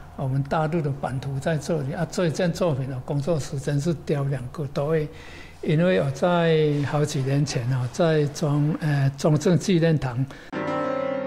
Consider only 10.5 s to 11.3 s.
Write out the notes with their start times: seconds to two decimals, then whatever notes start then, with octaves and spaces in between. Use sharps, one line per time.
10.53 G2 D#3 G3 C4
10.67 C4
10.84 C#4